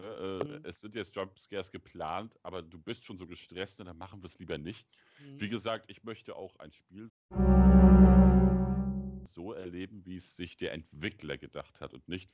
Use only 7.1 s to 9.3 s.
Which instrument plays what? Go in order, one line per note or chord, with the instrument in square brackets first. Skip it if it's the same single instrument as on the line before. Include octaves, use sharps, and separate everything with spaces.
[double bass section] C2 F#3 G3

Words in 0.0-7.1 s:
Äh, mhm. Es sind jetzt Jumpscares geplant, aber du bist schon so gestresst, dann machen wir es lieber nicht. Mhm. Wie gesagt, ich möchte auch ein Spiel